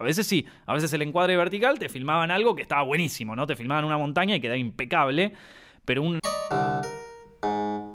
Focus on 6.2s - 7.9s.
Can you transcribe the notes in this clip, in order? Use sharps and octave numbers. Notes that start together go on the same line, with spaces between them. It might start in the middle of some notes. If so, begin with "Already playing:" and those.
D5 D#5 A#5 B5 C#6
C2 D3
A#4
G#2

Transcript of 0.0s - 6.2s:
A veces sí, a veces el encuadre vertical te filmaban algo que estaba buenísimo, ¿no? Te filmaban una montaña y quedaba impecable, pero